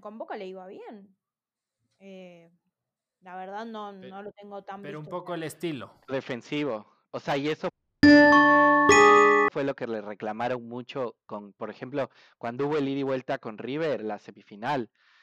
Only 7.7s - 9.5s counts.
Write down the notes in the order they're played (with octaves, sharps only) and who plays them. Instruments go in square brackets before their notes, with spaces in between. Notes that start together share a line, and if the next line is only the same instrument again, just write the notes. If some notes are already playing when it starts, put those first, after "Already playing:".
[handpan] D4 [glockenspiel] A6
[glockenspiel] C#6
[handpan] G#4 [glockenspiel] D6 B6 D#7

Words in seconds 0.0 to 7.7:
con Boca le iba bien. Eh, la verdad no, no lo tengo tan Pero un poco el estilo. Defensivo. O sea, y eso